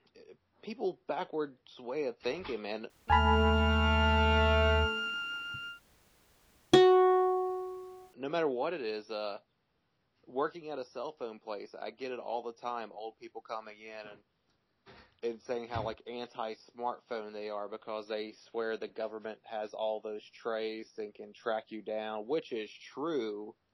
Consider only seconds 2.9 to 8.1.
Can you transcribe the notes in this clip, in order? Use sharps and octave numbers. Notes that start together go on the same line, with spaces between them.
D#2 A3 G#5 A5 B5 F6
F#4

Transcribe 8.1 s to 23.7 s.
No matter what it is, uh working at a cell phone place, I get it all the time. Old people coming in and and saying how like anti-smartphone they are because they swear the government has all those traced and can track you down, which is true.